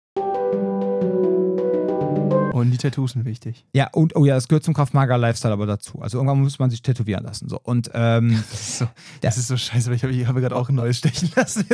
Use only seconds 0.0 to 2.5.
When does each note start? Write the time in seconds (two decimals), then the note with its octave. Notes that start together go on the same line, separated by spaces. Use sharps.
0.17 G4
0.34 B4
0.53 G3
0.81 B4
1.01 F#3
1.23 E4
1.58 B4
1.74 D#4
1.88 G4
2.01 D3
2.16 G3
2.31 C5